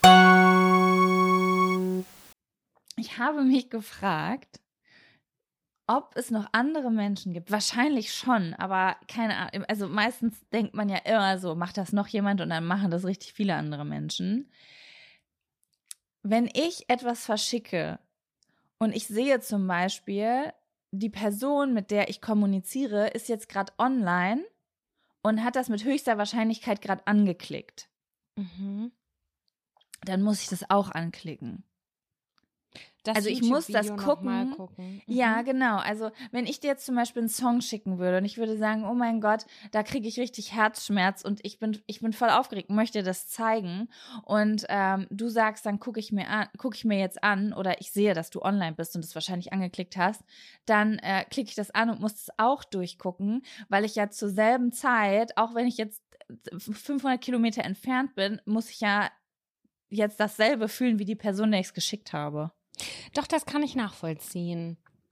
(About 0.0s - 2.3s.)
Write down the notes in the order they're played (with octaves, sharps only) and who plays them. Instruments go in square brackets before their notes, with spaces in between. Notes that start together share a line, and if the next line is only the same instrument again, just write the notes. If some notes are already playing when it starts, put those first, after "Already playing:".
[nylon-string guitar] F#3 [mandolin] F#5 [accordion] C#6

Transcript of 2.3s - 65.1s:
ich habe mich gefragt, ob es noch andere Menschen gibt. Wahrscheinlich schon, aber keine Ahnung. Also meistens denkt man ja immer so, macht das noch jemand und dann machen das richtig viele andere Menschen. Wenn ich etwas verschicke und ich sehe zum Beispiel, die Person, mit der ich kommuniziere, ist jetzt gerade online und hat das mit höchster Wahrscheinlichkeit gerade angeklickt, Mhm. dann muss ich das auch anklicken. Das Also ich muss das gucken. gucken. Mhm. Ja, genau. Also wenn ich dir jetzt zum Beispiel einen Song schicken würde und ich würde sagen, oh mein Gott, da kriege ich richtig Herzschmerz und ich bin ich bin voll aufgeregt, möchte das zeigen und ähm, du sagst, dann gucke ich mir an, gucke ich mir jetzt an oder ich sehe, dass du online bist und es wahrscheinlich angeklickt hast, dann äh, klicke ich das an und muss es auch durchgucken, weil ich ja zur selben Zeit, auch wenn ich jetzt 500 Kilometer entfernt bin, muss ich ja jetzt dasselbe fühlen wie die Person, der ich es geschickt habe. Doch, das kann ich nachvollziehen.